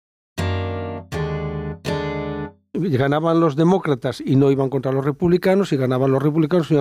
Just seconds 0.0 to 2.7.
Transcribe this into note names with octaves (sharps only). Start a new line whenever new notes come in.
F#2 D#3 A#3 D4
D#2 D3 G#3 D4
D#2 D3 G#3 D4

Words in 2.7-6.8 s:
Ganaban los demócratas y no iban contra los republicanos, y ganaban los republicanos y no